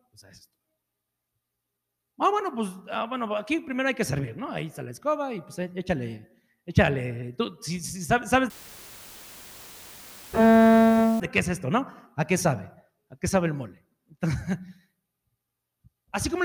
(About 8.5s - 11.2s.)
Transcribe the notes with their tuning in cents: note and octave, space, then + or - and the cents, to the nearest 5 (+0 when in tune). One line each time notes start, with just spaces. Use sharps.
A3 +40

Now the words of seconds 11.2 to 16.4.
de qué es esto, ¿no? ¿A qué sabe? ¿A qué sabe el mole? Así como